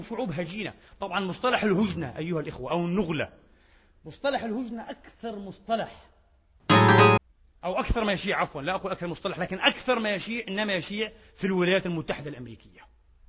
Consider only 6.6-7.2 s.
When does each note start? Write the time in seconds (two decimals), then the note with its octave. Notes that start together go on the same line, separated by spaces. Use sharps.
6.70 A2 F#3 G#3 G#4
6.88 G4
6.98 G#3 G#4